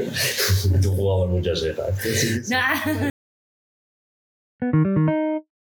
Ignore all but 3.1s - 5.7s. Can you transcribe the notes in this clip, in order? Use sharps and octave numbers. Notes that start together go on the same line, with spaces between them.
B3
D#3
G3
D#3
D#4